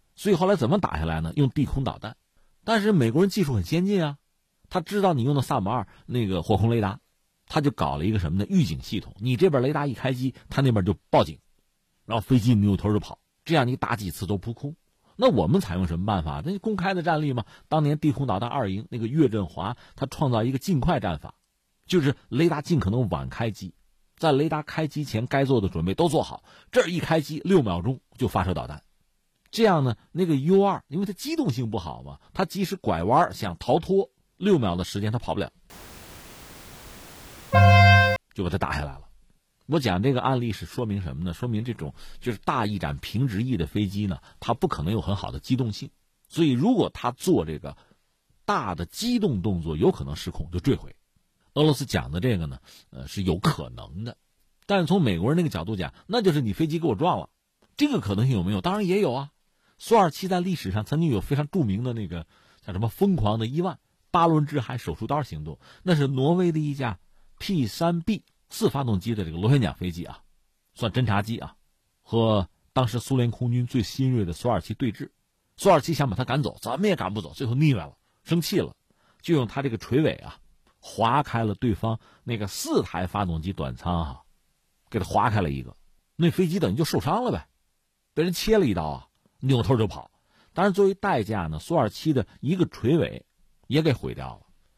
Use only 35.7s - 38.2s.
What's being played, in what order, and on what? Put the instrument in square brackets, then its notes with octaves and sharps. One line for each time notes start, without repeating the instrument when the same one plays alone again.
[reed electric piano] G2 F5 [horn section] C5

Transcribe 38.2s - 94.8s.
就把它打下来了。我讲这个案例是说明什么呢？说明这种就是大翼展平直翼的飞机呢，它不可能有很好的机动性，所以如果它做这个大的机动动作，有可能失控就坠毁。俄罗斯讲的这个呢，呃是有可能的，但是从美国人那个角度讲，那就是你飞机给我撞了，这个可能性有没有？当然也有啊。苏二七在历史上曾经有非常著名的那个叫什么“疯狂的伊万八轮之海手术刀行动”，那是挪威的一架 P 三 B 四发动机的这个螺旋桨飞机啊，算侦察机啊，和当时苏联空军最新锐的苏二七对峙，苏二七想把它赶走，怎么也赶不走，最后腻歪了，生气了，就用他这个垂尾啊，划开了对方那个四台发动机短舱啊，给他划开了一个，那飞机等于就受伤了呗，被人切了一刀啊。扭头就跑，当然作为代价呢，苏二七的一个垂尾也给毁掉了。